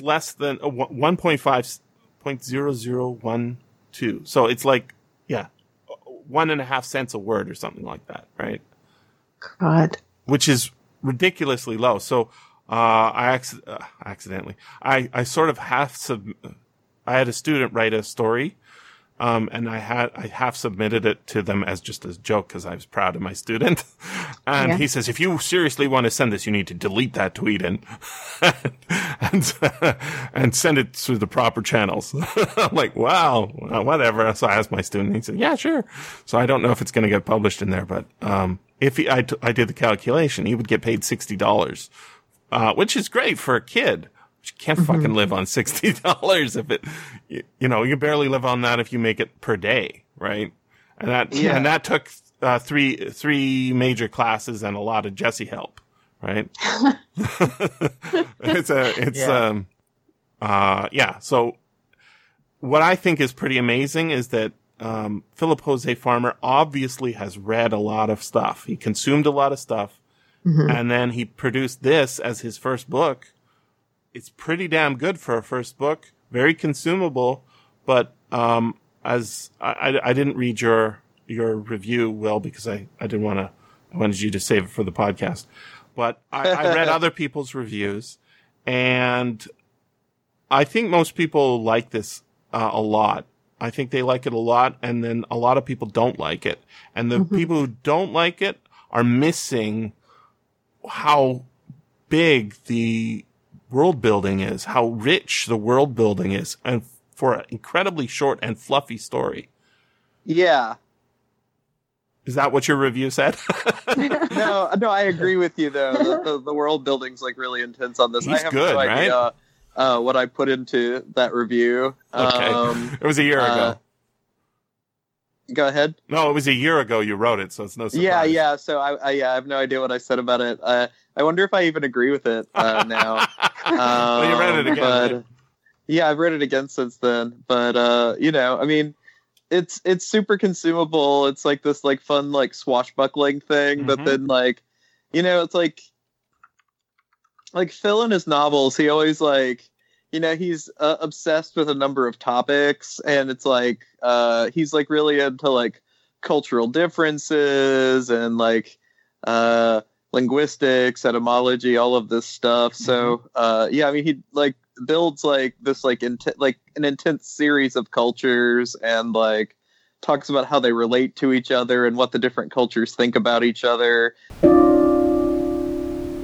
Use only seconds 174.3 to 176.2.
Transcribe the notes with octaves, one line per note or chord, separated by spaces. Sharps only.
C#4 D#4 F4 D5 D#5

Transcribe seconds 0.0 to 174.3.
less than uh, 1.5, 0.0012. So it's like, yeah, one and a half cents a word or something like that, right? God. which is ridiculously low. So, uh, I acc- uh, accidentally, I, I sort of half sub, I had a student write a story, um, and I had, I half submitted it to them as just a joke because I was proud of my student. and Yeah. he says, if you seriously want to send this, you need to delete that tweet and, and, and send it through the proper channels. I'm like, wow, whatever. So I asked my student, he said, yeah, sure. So I don't know if it's going to get published in there, but, um, if he, I, t- I did the calculation, he would get paid $60, uh, which is great for a kid. You can't fucking live on $60 if it, you, you know, you barely live on that if you make it per day, right? And that, Yeah. and that took, uh, three, three major classes and a lot of Jesse help, right? it's a, it's, Yeah. um, uh, yeah. So what I think is pretty amazing is that, um, Philip Jose Farmer obviously has read a lot of stuff. He consumed a lot of stuff and then he produced this as his first book. It's pretty damn good for a first book. Very consumable, but, um, as I, I, I didn't read your, your review, well because I, I didn't want to, I wanted you to save it for the podcast, but I, I read other people's reviews and I think most people like this uh, a lot. I think they like it a lot, and then a lot of people don't like it. And the people who don't like it are missing how big the world building is, how rich the world building is, and for an incredibly short and fluffy story. yeah, Is that what your review said? no, no, I agree with you though. The, the, the world building's like really intense on this. He's I have good, no right? idea uh, what I put into that review. Okay. Um, it was a year uh, ago. go ahead. No, it was a year ago you wrote it, so it's no surprise. Yeah, yeah. So I, I, yeah, I have no idea what I said about it. Uh, I wonder if I even agree with it uh, now. well, you read it Um, again. but- right? yeah, I've read it again since then. But uh, you know, I mean, it's it's super consumable. It's like this like fun like swashbuckling thing, Mhm. but then like, you know, it's like like Phil in his novels, he always like. You know, he's uh, obsessed with a number of topics, and it's like uh, he's like really into like cultural differences and like uh, linguistics, etymology, all of this stuff. So uh, yeah, I mean, he like builds like this like int- like an intense series of cultures and like talks about how they relate to each other and what the different cultures think about each other,